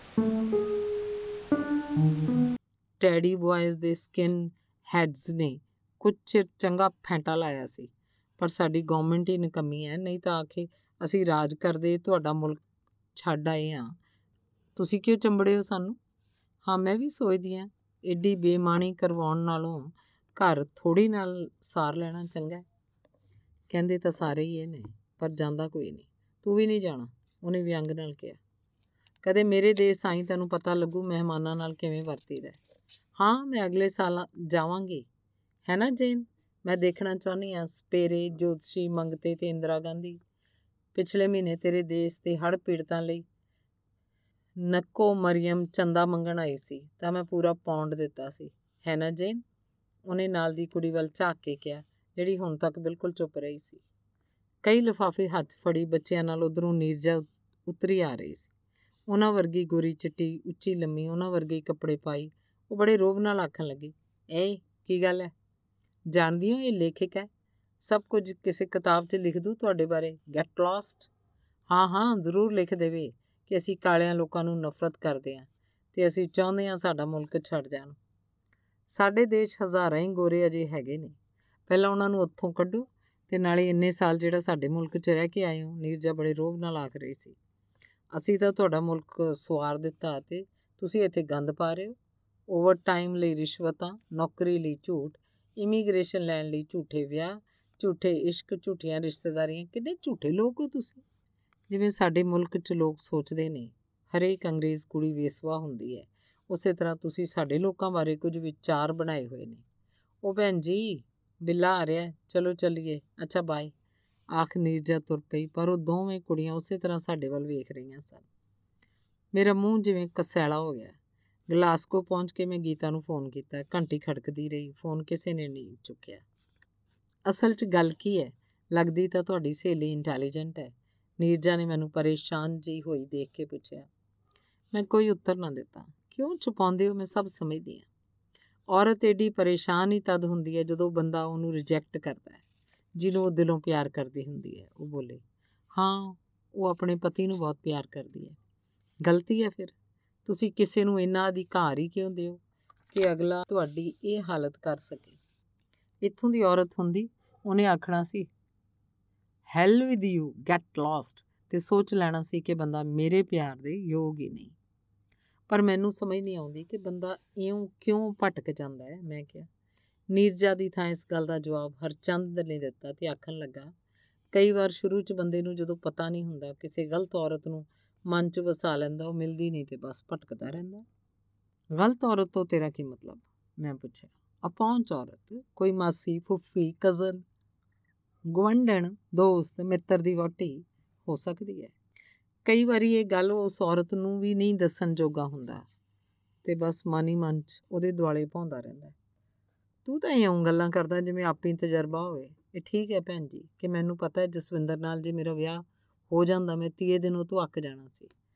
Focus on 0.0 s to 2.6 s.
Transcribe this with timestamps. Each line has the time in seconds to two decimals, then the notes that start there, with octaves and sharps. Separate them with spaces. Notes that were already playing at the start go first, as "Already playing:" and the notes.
0.18 A3
0.53 G#4
1.52 D4
1.96 D#3
2.28 B3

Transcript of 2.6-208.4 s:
ਟੈਡੀ ਬॉयਜ਼ ਦੇ ਸਕਿਨ ਹੈਡਸ ਨੇ ਕੁਝ ਚਿਰ ਚੰਗਾ ਫੈਂਟਾ ਲਾਇਆ ਸੀ। ਪਰ ਸਾਡੀ ਗਵਰਨਮੈਂਟ ਹੀ ਨਕਮੀ ਹੈ, ਨਹੀਂ ਤਾਂ ਆਖੇ ਅਸੀਂ ਰਾਜ ਕਰਦੇ, ਤੁਹਾਡਾ ਮੁਲਕ ਛੱਡ ਆਏ ਆ ਤੁਸੀਂ ਕਿਉਂ ਚੰਬੜੇ ਹੋ ਸਾਨੂੰ? ਹਾਂ, ਮੈਂ ਵੀ ਸੋਚਦੀ ਆ ਏਡੀ ਬੇਮਾਨੀ ਕਰਵਾਉਣ ਨਾਲੋਂ ਘਰ ਥੋੜੀ ਨਾਲ ਸਾਰ ਲੈਣਾ ਚੰਗਾ ਕਹਿੰਦੇ ਤਾਂ ਸਾਰੇ ਹੀ ਇਹ ਨੇ, ਪਰ ਜਾਂਦਾ ਕੋਈ ਨਹੀਂ। ਤੂੰ ਵੀ ਨਹੀਂ ਜਾਣਾ, ਉਹਨੇ ਵਿਅੰਗ ਨਾਲ ਕਿਹਾ। ਕਦੇ ਮੇਰੇ ਦੇਸ਼ ਆਈ ਤੈਨੂੰ ਪਤਾ ਲੱਗੂ ਮਹਿਮਾਨਾਂ ਨਾਲ ਕਿਵੇਂ ਵਰਤੀਦਾ ਹਾਂ। ਮੈਂ ਅਗਲੇ ਸਾਲ ਜਾਵਾਂਗੀ। ਹੈ ਨਾ ਜੇਨ? ਮੈਂ ਦੇਖਣਾ ਚਾਹੁੰਦੀ ਆ ਸਪੇਰੇ, ਜੋਤਸ਼ੀ ਮੰਗਤੇ ਤੇ ਇੰਦਰਾ ਗਾਂਧੀ। ਪਿਛਲੇ ਮਹੀਨੇ ਤੇਰੇ ਦੇਸ਼ ਤੇ ਹੜ ਪੀੜਤਾਂ ਲਈ ਨੱਕੋ ਮਰੀਮ ਚੰਦਾ ਮੰਗਣ ਆਈ ਸੀ, ਤਾਂ ਮੈਂ ਪੂਰਾ ਪੌਂਡ ਦਿੱਤਾ ਸੀ। ਹੈ ਨਾ ਜੇਨ? ਉਹਨੇ ਨਾਲ ਦੀ ਕੁੜੀ ਵੱਲ ਝਾਕ ਕੇ ਕਿਹਾ, ਜਿਹੜੀ ਹੁਣ ਤੱਕ ਬਿਲਕੁਲ ਚੁੱਪ ਰਹੀ ਸੀ। ਕਈ ਲਿਫਾਫੇ ਹੱਥ ਫੜੀ ਬੱਚਿਆਂ ਨਾਲ ਉਧਰੋਂ ਨੀਰਜਾ ਉਤਰੀ ਆ ਰਹੀ ਸੀ। ਉਹਨਾਂ ਵਰਗੀ ਗੋਰੀ ਚਿੱਟੀ, ਉੱਚੀ, ਲੰਮੀ, ਉਹਨਾਂ ਵਰਗੇ ਕੱਪੜੇ ਪਾਈ, ਉਹ ਬੜੇ ਰੋਬ ਨਾਲ ਆਖਣ ਲੱਗੀ, ਏ, ਕੀ ਗੱਲ ਹੈ ਜਾਣਦੀ ਹੋ ਇਹ ਲੇਖਕ ਹੈ ਸਭ ਕੁਝ ਕਿਸੇ ਕਿਤਾਬ 'ਚ ਲਿਖ ਦੂ ਤੁਹਾਡੇ ਬਾਰੇ? ਗੈਟ ਲੌਸਟ ਹਾਂ ਹਾਂ, ਜ਼ਰੂਰ ਲਿਖ ਦੇਵੇ ਕਿ ਅਸੀਂ ਕਾਲਿਆਂ ਲੋਕਾਂ ਨੂੰ ਨਫ਼ਰਤ ਕਰਦੇ ਹਾਂ ਤੇ ਅਸੀਂ ਚਾਹੁੰਦੇ ਹਾਂ ਸਾਡਾ ਮੁਲਕ ਛੱਡ ਜਾਣ। ਸਾਡੇ ਦੇਸ਼ ਹਜ਼ਾਰਾਂ ਹੀ ਗੋਰੇ ਅਜੇ ਹੈਗੇ ਨੇ। ਪਹਿਲਾਂ ਉਹਨਾਂ ਨੂੰ ਉੱਥੋਂ ਕੱਢੋ ਤੇ ਨਾਲੇ ਇੰਨੇ ਸਾਲ ਜਿਹੜਾ ਸਾਡੇ ਮੁਲਕ 'ਚ ਰਹਿ ਕੇ ਆਏ ਹੋ, ਨੀਰਜਾ ਬੜੇ ਰੋਬ ਨਾਲ ਆਖ ਰਹੀ ਸੀ। ਅਸੀਂ ਤਾਂ ਤੁਹਾਡਾ ਮੁਲਕ ਸਵਾਰ ਦਿੱਤਾ ਤੇ ਤੁਸੀਂ ਇੱਥੇ ਗੰਦ ਪਾ ਰਹੇ ਹੋ। ਓਵਰ ਟਾਈਮ ਲਈ ਰਿਸ਼ਵਤਾਂ, ਨੌਕਰੀ ਲਈ ਝੂਠ ਇਮੀਗ੍ਰੇਸ਼ਨ ਲੈਣ ਲਈ ਝੂਠੇ ਵਿਆਹ, ਝੂਠੇ ਇਸ਼ਕ, ਝੂਠੀਆਂ ਰਿਸ਼ਤੇਦਾਰੀਆਂ। ਕਿੰਨੇ ਝੂਠੇ ਲੋਕ ਹੋ ਤੁਸੀਂ? ਜਿਵੇਂ ਸਾਡੇ ਮੁਲਕ 'ਚ ਲੋਕ ਸੋਚਦੇ ਨੇ, ਹਰੇਕ ਅੰਗਰੇਜ਼ ਕੁੜੀ ਵੇਸਵਾ ਹੁੰਦੀ ਹੈ। ਉਸੇ ਤਰ੍ਹਾਂ ਤੁਸੀਂ ਸਾਡੇ ਲੋਕਾਂ ਬਾਰੇ ਕੁਝ ਵਿਚਾਰ ਬਣਾਏ ਹੋਏ ਨੇ। ਉਹ ਭੈਣ ਜੀ, ਬਿੱਲਾ ਆ ਰਿਹਾ ਚਲੋ ਚੱਲੀਏ। ਅੱਛਾ ਬਾਏ ਆਖ ਨੀਰਜਾ ਤੁਰ ਪਈ, ਪਰ ਉਹ ਦੋਵੇਂ ਕੁੜੀਆਂ ਉਸੇ ਤਰ੍ਹਾਂ ਸਾਡੇ ਵੱਲ ਵੇਖ ਰਹੀਆਂ ਸਨ। ਮੇਰਾ ਮੂੰਹ ਜਿਵੇਂ ਕਸੈਲਾ ਹੋ ਗਿਆ। ਗਲਾਸਕੋ ਪਹੁੰਚ ਕੇ ਮੈਂ ਗੀਤਾ ਨੂੰ ਫੋਨ ਕੀਤਾ। ਘੰਟੀ ਖੜਕਦੀ ਰਹੀ। ਫੋਨ ਕਿਸੇ ਨੇ ਨਹੀਂ ਚੁੱਕਿਆ। ਅਸਲ 'ਚ ਗੱਲ ਕੀ ਹੈ? ਲੱਗਦੀ ਤਾਂ ਤੁਹਾਡੀ ਸਹੇਲੀ ਇੰਟੈਲੀਜੈਂਟ ਹੈ। ਨੀਰਜਾ ਨੇ ਮੈਨੂੰ ਪਰੇਸ਼ਾਨ ਜੀ ਹੋਈ ਦੇਖ ਕੇ ਪੁੱਛਿਆ। ਮੈਂ ਕੋਈ ਉੱਤਰ ਨਾ ਦਿੱਤਾ। ਕਿਉਂ ਛੁਪਾਉਂਦੇ ਹੋ? ਮੈਂ ਸਭ ਸਮਝਦੀ ਹਾਂ। ਔਰਤ ਏਡੀ ਪਰੇਸ਼ਾਨ ਹੀ ਤਦ ਹੁੰਦੀ ਹੈ ਜਦੋਂ ਬੰਦਾ ਉਹਨੂੰ ਰਿਜੈਕਟ ਕਰਦਾ ਹੈ। ਜਿਹਨੂੰ ਉਹ ਦਿਲੋਂ ਪਿਆਰ ਕਰਦੀ ਹੁੰਦੀ ਹੈ, ਉਹ ਬੋਲੇ, ਹਾਂ, ਉਹ ਆਪਣੇ ਪਤੀ ਨੂੰ ਬਹੁਤ ਪਿਆਰ ਕਰਦੀ ਹੈ। ਗਲਤੀ ਹੈ ਫਿਰ? ਤੁਸੀਂ ਕਿਸੇ ਨੂੰ ਇੰਨਾ ਅਧਿਕਾਰ ਹੀ ਕਿਉਂ ਦਿਓ ਕਿ ਅਗਲਾ ਤੁਹਾਡੀ ਇਹ ਹਾਲਤ ਕਰ ਸਕੇ? ਇੱਥੋਂ ਦੀ ਔਰਤ ਹੁੰਦੀ, ਉਹਨੇ ਆਖਣਾ ਸੀ ਹੈਲ ਵਿਦ ਯੂ ਗੈਟ ਲੌਸਟ ਤੇ ਸੋਚ ਲੈਣਾ ਸੀ ਕਿ ਬੰਦਾ ਮੇਰੇ ਪਿਆਰ ਦੇ ਯੋਗ ਹੀ ਨਹੀਂ। ਪਰ ਮੈਨੂੰ ਸਮਝ ਨਹੀਂ ਆਉਂਦੀ ਕਿ ਬੰਦਾ ਇਉਂ ਕਿਉਂ ਭਟਕ ਜਾਂਦਾ ਹੈ, ਮੈਂ ਕਿਹਾ ਨੀਰਜਾ ਦੀ ਥਾਂ ਇਸ ਗੱਲ ਦਾ ਜਵਾਬ ਹਰਚੰਦ ਨੇ ਦਿੱਤਾ ਤੇ ਆਖਣ ਲੱਗਾ, ਕਈ ਵਾਰ ਸ਼ੁਰੂ 'ਚ ਬੰਦੇ ਨੂੰ ਜਦੋਂ ਪਤਾ ਨਹੀਂ ਹੁੰਦਾ, ਕਿਸੇ ਗਲਤ ਔਰਤ ਨੂੰ ਮਨ 'ਚ ਵਸਾ ਲੈਂਦਾ, ਉਹ ਮਿਲਦੀ ਨਹੀਂ ਤੇ ਬਸ ਭਟਕਦਾ ਰਹਿੰਦਾ। ਗਲਤ ਔਰਤ ਤੋਂ ਤੇਰਾ ਕੀ ਮਤਲਬ? ਮੈਂ ਪੁੱਛਿਆ। ਅਪਹੁੰਚ ਔਰਤ, ਕੋਈ ਮਾਸੀ, ਫੁੱਫੀ, ਕਜ਼ਨ ਗਵੰਡਣ ਦੋਸਤ, ਮਿੱਤਰ ਦੀ ਵੋਟੀ ਹੋ ਸਕਦੀ ਹੈ? ਕਈ ਵਾਰੀ ਇਹ ਗੱਲ ਉਸ ਔਰਤ ਨੂੰ ਵੀ ਨਹੀਂ ਦੱਸਣ ਜੋਗਾ ਹੁੰਦਾ ਤੇ ਬਸ ਮਾਨੀ ਮਨ 'ਚ ਉਹਦੇ ਦੁਆਲੇ ਪਾਉਂਦਾ ਰਹਿੰਦਾ ਤੂੰ ਤਾਂ ਇਉਂ ਗੱਲਾਂ ਕਰਦਾ ਜਿਵੇਂ ਆਪੀ ਤਜਰਬਾ ਹੋਵੇ। ਇਹ ਠੀਕ ਹੈ ਭੈਣ ਜੀ ਕਿ ਮੈਨੂੰ ਪਤਾ ਹੈ ਜਸਵਿੰਦਰ ਨਾਲ ਜੇ ਮੇਰਾ ਵਿਆਹ ਹੋ ਜਾਂਦਾ, ਮੈਂ ਤੀਏ ਦਿਨ ਉਹ ਤੋਂ ਅੱਕ ਜਾਣਾ ਸੀ।